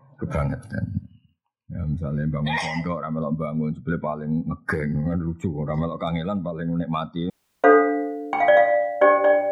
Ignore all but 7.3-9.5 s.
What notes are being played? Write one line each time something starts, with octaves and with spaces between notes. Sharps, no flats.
D4 A4 C5 F5
G5
F5
D5
F5
D4 G4 C5 D5 G5
D5 G5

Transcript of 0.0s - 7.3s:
Kebangetan. Ya misalnya bangun pondok, ramelok bangun sebelah paling ngegeng kan lucu, ramelok kangelan paling nikmati